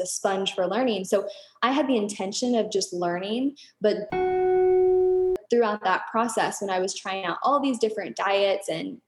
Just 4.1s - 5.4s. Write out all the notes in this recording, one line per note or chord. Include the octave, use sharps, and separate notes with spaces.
F#4